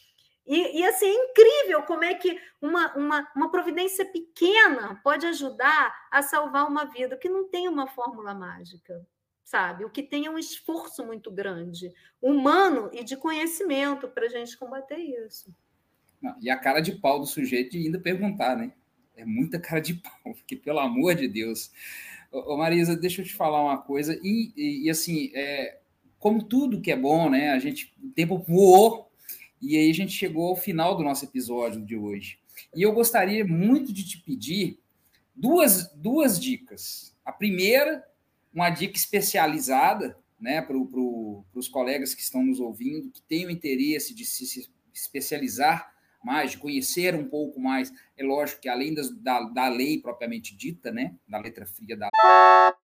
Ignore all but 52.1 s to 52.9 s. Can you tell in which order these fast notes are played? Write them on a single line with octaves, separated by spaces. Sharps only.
A5 E5 F#4 C#5